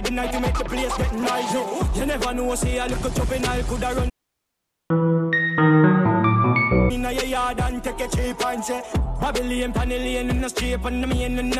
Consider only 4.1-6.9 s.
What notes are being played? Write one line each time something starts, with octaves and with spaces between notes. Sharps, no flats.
E3
A#6
D#3
F#3
A2
D6
B2
C#7
B1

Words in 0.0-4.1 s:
the night to make the place get nice. You never know, say a little juvenile coulda run